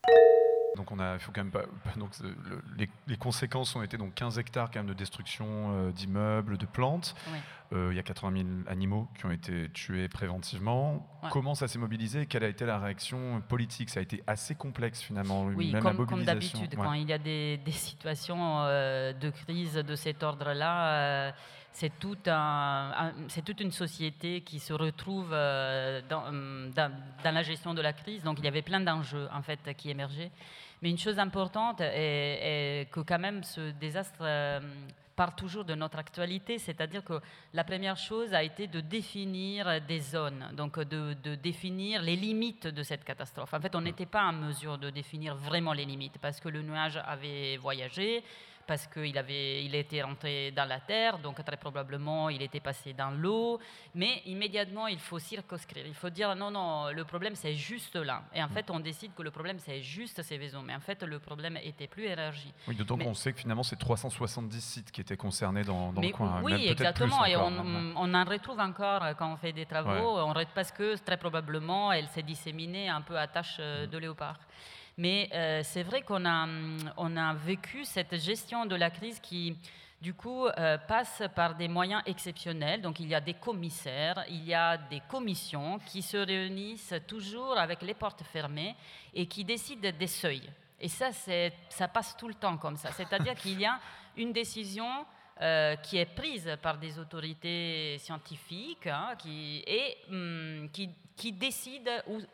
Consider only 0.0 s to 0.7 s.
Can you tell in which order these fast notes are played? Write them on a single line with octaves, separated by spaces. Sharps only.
F#5 A#4 E5 A4